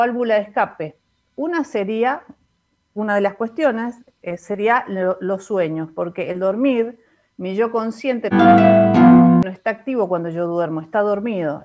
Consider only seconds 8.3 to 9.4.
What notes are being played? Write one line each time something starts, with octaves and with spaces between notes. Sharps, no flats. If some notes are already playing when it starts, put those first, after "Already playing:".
Already playing: A2 G3 B3 E4
F5
E5
F3 B3 F4